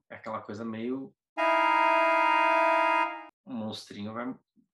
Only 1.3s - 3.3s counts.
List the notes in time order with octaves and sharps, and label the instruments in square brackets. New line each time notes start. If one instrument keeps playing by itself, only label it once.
[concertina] D#4 E4 E5 F5 G#5 A#5